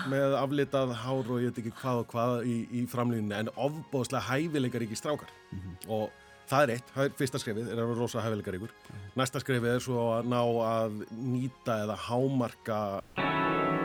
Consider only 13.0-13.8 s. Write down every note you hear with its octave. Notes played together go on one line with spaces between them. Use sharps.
D#3 F#3 C#4 E4 A4 C#5
E3
D#3
E3